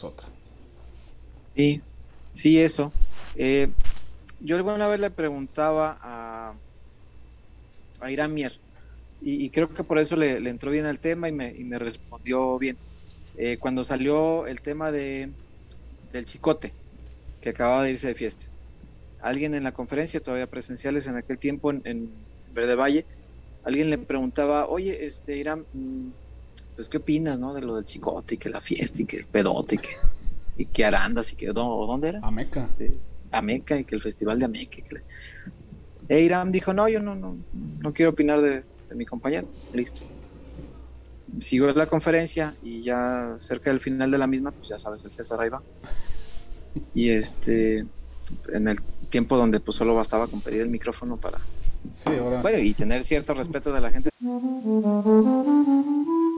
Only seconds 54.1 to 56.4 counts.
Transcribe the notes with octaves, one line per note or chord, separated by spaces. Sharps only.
B3
C4
A3
G#3
A3
C4
D4
C#4
D4
E4